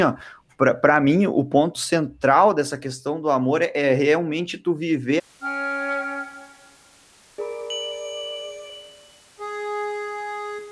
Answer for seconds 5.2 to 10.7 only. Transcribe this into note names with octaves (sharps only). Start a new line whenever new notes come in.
C#4 C#5 G5 F6
G#4 A#4 D5 B5
F#7
G#4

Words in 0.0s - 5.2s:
ó, para mim, o ponto central dessa questão do amor é, é realmente tu viver